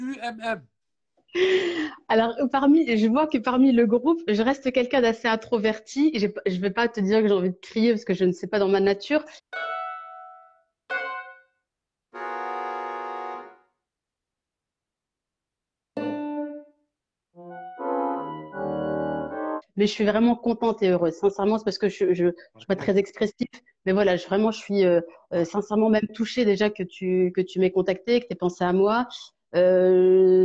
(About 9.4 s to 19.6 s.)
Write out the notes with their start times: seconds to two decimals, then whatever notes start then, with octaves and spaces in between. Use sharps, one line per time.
9.53 E5 F#5
10.90 C5 F#5
12.14 B3 F4 F#4 G#4 A#4 C#5
15.97 D4
17.36 F3
17.50 F#5
17.79 C4 C#4 F4 G#4 A4 B4
18.15 D#2 B5
18.53 D#2 D3 G3 C#4 F#6
19.31 D4 D#4 G4 A4 C5 C#5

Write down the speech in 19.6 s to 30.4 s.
mais je suis vraiment contente et heureuse. Sincèrement, c'est parce que je, je, je suis pas très expressif, mais voilà, je, vraiment, je suis euh, euh, sincèrement même touchée déjà que tu que tu m'aies contacté, que tu aies pensé à moi. Euh,